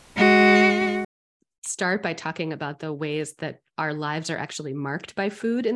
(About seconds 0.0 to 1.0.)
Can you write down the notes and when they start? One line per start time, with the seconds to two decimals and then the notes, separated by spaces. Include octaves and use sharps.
0.16 G#3 F#4